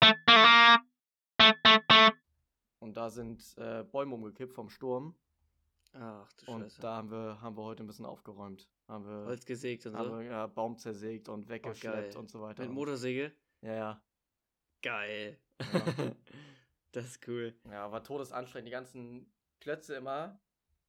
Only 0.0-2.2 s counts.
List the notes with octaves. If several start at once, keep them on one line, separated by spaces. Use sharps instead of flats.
A3
A#3
A3
A#3
A3
A3
A3